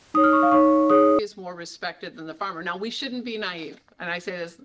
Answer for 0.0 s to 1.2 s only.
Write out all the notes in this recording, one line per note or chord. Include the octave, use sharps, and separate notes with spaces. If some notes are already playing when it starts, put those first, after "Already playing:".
D#4 C#5 D#6
F6
C#6
F5
D#4 C#5 C#6
D#4 G#4 C#5 D#6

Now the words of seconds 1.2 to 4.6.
is more respected than the farmer. Now we shouldn't be naive, and I say this